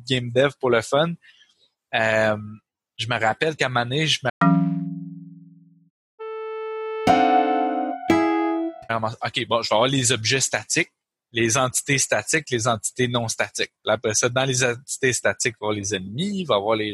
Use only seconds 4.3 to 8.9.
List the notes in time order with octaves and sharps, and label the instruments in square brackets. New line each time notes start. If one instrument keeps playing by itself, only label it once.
[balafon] E3 F#3 C#4
[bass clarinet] A4
[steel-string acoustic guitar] C4 D4 D#4 [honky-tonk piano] F5 F#5
[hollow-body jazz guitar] E4 [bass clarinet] G#4 [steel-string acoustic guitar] E5